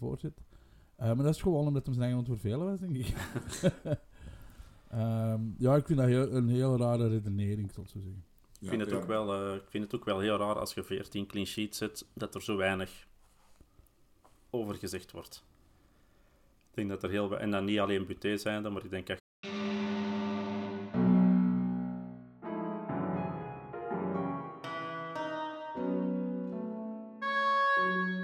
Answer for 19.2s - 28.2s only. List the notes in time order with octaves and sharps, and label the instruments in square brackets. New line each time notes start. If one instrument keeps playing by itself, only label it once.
[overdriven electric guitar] G#2 G3
[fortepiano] B1 B2
F3 G#3 A3 D#4 E4
F#2 B2 D3 E3 A4
C2 G#4 G#5
F4 G#4 A#4
F#2 E3 G3
C#3 G5 C#6
[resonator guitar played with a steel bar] E3
D#4
[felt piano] F#3 B3 C#4
A3
[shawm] C#5
[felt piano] F#3